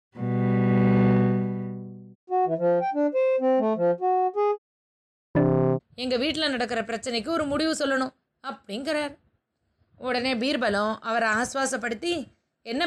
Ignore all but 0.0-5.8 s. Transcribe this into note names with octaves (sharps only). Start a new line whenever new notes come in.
B2 G3
F#4
E3
F3
G5
D4
C5
C4
A3
F3
F#4
G#4
C3 E3 D4